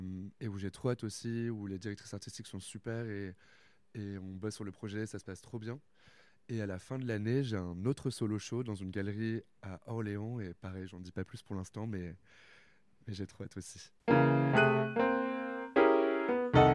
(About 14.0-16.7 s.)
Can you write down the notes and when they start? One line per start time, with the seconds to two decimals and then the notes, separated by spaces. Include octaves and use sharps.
14.08 C#3 E3 A#3
14.53 C3 A3 G#4 F#6 D#7
14.96 A#3 C4
15.76 C#4 E4 G4 G#4 A#4
16.29 B3
16.54 C2 D#3 A4 D#5 F#5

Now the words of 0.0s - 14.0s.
et où j'ai trop hâte aussi, où les directrices artistiques sont super et, et on bosse sur le projet, ça se passe trop bien. Et à la fin de l'année, j'ai un autre solo show dans une galerie à Orléans. Et pareil, j'en dis pas plus pour l'instant, mais, mais j'ai trop hâte aussi.